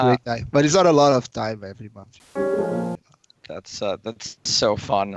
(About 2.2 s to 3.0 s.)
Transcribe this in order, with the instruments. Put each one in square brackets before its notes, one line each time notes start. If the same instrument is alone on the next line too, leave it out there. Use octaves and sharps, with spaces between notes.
[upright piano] G3 [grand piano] C#4
[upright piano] G#3
[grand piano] F3
[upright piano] A#2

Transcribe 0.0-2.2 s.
great time, but it's not a lot of time every month.